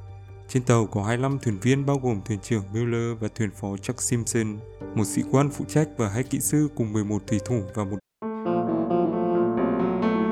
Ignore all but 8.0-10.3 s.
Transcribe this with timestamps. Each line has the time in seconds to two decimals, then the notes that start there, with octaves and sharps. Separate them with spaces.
8.22 A3
8.45 A#2 F3
8.67 B1 E3
8.90 F3 F#3
9.05 E3
9.13 F3 A3
9.35 A#2
9.57 B1 C3
9.79 F#3
10.02 B2 A3
10.15 A2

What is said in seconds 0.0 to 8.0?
Trên tàu có 25 thuyền viên bao gồm thuyền trưởng Miller và thuyền phó Chuck Simpson, một sĩ quan phụ trách và hai kỹ sư cùng 11 thủy thủ và một